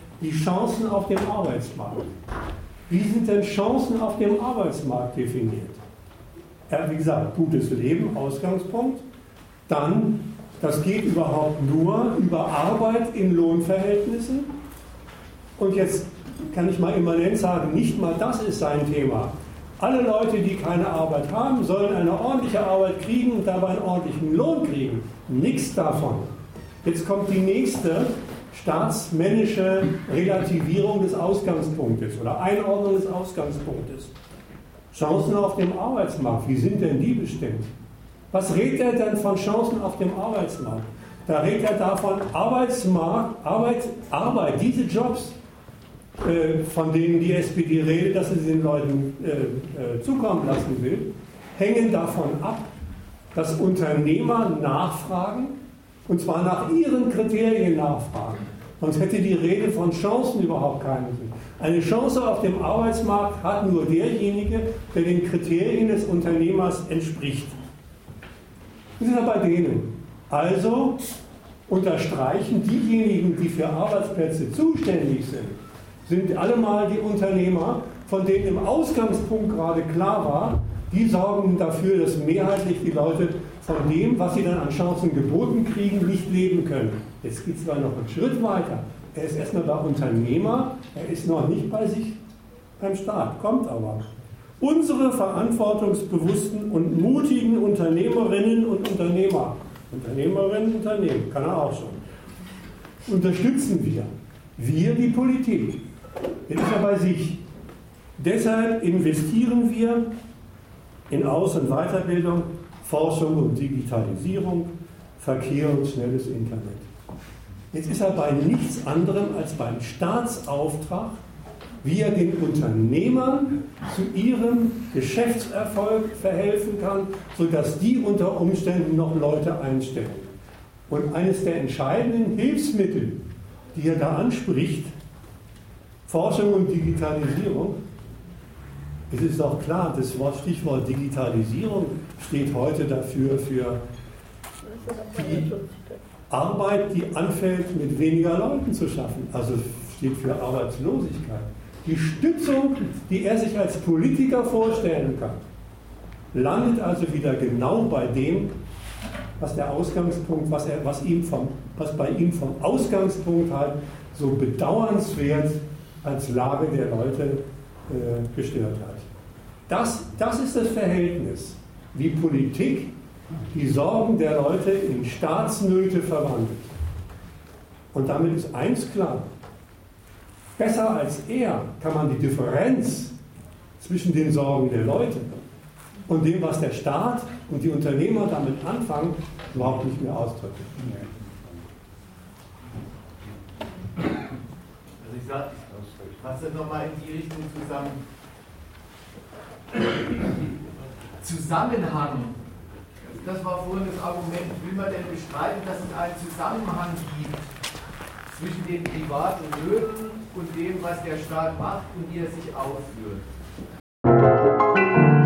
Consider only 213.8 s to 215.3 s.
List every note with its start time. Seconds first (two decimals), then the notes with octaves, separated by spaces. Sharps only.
214.04 F1 A#2 C4 F4 A#4 E5
214.20 F4 G#4 C5 E5 F#5
214.43 D4 G#4 E5
214.59 G#5 C6
214.74 G3 F#4 F#6 B6 D7 E7
214.94 D3 E3 A#3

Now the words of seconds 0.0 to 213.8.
die Chancen auf dem Arbeitsmarkt. Wie sind denn Chancen auf dem Arbeitsmarkt definiert? Ja, wie gesagt, gutes Leben, Ausgangspunkt. Dann, das geht überhaupt nur über Arbeit in Lohnverhältnissen. Und jetzt kann ich mal immanent sagen, nicht mal das ist sein Thema. Alle Leute, die keine Arbeit haben, sollen eine ordentliche Arbeit kriegen und dabei einen ordentlichen Lohn kriegen. Nichts davon. Jetzt kommt die nächste staatsmännische Relativierung des Ausgangspunktes oder Einordnung des Ausgangspunktes. Chancen auf dem Arbeitsmarkt, wie sind denn die bestimmt? Was redet er denn von Chancen auf dem Arbeitsmarkt? Da redet er davon, Arbeitsmarkt, Arbeit, Arbeit, diese Jobs, äh, von denen die SPD redet, dass sie den Leuten äh, äh, zukommen lassen will, hängen davon ab, dass Unternehmer nachfragen, und zwar nach ihren Kriterien nachfragen. Sonst hätte die Rede von Chancen überhaupt keinen Sinn. Eine Chance auf dem Arbeitsmarkt hat nur derjenige, der den Kriterien des Unternehmers entspricht. Das ist ja bei denen. Also unterstreichen diejenigen, die für Arbeitsplätze zuständig sind, sind allemal die Unternehmer, von denen im Ausgangspunkt gerade klar war, die sorgen dafür, dass mehrheitlich die Leute von dem, was sie dann an Chancen geboten kriegen, nicht leben können. Jetzt geht es zwar noch einen Schritt weiter. Er ist erstmal bei Unternehmer, er ist noch nicht bei sich beim Staat, kommt aber. Unsere verantwortungsbewussten und mutigen Unternehmerinnen und Unternehmer, Unternehmerinnen Unternehmen, kann er auch schon, unterstützen wir. Wir, die Politik. Jetzt ist er bei sich. Deshalb investieren wir in Aus- und Weiterbildung, Forschung und Digitalisierung, Verkehr und schnelles Internet. Jetzt ist er bei nichts anderem als beim Staatsauftrag, wie er den Unternehmern zu ihrem Geschäftserfolg verhelfen kann, sodass die unter Umständen noch Leute einstellen. Und eines der entscheidenden Hilfsmittel, die er da anspricht, Forschung und Digitalisierung, es ist auch klar, das Wort, Stichwort Digitalisierung steht heute dafür für die Arbeit, die anfällt, mit weniger Leuten zu schaffen. Also steht für Arbeitslosigkeit. Die Stützung, die er sich als Politiker vorstellen kann, landet also wieder genau bei dem, was der Ausgangspunkt, was, er, was, ihm vom, was bei ihm vom Ausgangspunkt halt so bedauernswert als Lage der Leute äh, gestört hat. Das, das ist das Verhältnis, wie Politik die Sorgen der Leute in Staatsnöte verwandelt. Und damit ist eins klar. Besser als er kann man die Differenz zwischen den Sorgen der Leute und dem, was der Staat und die Unternehmer damit anfangen, überhaupt nicht mehr ausdrücken. Also ich sage, fasse nochmal in die Richtung zusammen. Zusammenhang das war vorhin das Argument, will man denn bestreiten, dass es einen Zusammenhang gibt zwischen den privaten Nöten und dem, was der Staat macht und wie er sich ausführt.